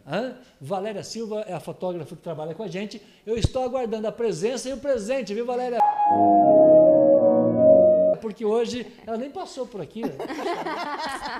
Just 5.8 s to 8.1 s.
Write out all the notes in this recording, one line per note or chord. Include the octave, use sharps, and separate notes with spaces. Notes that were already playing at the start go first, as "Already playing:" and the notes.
Already playing: G#5
G#2 F#3 B3 D#4 F5
F2 C#3 F3 B3 D#4 D#5
B1 B2 A#3 D#4 C#5
A#2 F3 B3 D#4 C#5
F#2 F3 A#3 D#5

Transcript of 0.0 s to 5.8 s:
hã? Valéria Silva é a fotógrafa que trabalha com a gente. Eu estou aguardando a presença e o presente, viu, Valéria?